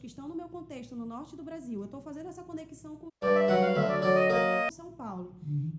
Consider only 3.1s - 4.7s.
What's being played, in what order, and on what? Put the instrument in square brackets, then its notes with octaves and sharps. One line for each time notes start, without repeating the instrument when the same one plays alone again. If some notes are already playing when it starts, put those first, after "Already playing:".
[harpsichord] G2 [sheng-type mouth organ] D5
[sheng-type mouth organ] E5
[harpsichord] F#3 [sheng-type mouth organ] F#5
[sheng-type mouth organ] F5
[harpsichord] D2 [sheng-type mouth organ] E5
[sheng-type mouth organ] D5
[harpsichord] F#3 [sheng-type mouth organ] D5
[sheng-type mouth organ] D#5
[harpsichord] A#3 [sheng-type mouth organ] D#5